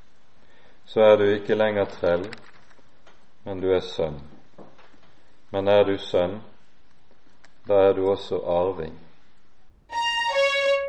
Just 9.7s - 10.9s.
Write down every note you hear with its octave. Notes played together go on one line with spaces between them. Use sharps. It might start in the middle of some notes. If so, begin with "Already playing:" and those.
A#5
C#5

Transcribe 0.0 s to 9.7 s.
Så er du ikke lenger trell, men du er sønn. Men er du sønn, da er du også arving,